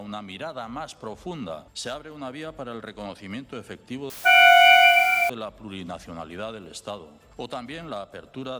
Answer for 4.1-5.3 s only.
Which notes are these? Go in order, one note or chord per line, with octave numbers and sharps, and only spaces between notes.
F5 F#5 D7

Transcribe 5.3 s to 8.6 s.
de la plurinacionalidad del Estado o también la apertura